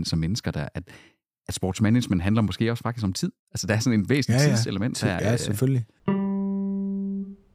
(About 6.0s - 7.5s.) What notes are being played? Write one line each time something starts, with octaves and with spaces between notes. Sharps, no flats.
G3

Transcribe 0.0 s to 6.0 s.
som mennesker, der, at, at sportsmanagement handler måske også faktisk om tid. Altså, der er sådan en væsentlig ja, ja. tidselement her. Ja, selvfølgelig.